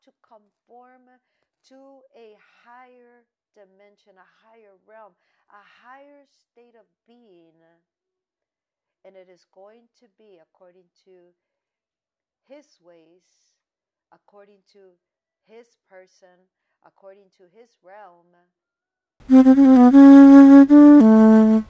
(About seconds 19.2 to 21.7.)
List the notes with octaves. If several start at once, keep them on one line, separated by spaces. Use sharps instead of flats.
C4
C4
C#4
C4
B3
C#4
D4
A3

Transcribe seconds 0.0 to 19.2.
to conform to a higher dimension, a higher realm, a higher state of being. And it is going to be according to His ways, according to His person, according to His realm.